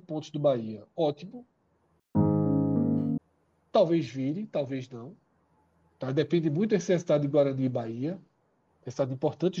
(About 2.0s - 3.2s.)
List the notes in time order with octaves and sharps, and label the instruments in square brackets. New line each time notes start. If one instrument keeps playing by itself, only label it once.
[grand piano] G#2 [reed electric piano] D#3
[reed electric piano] C#4
A#3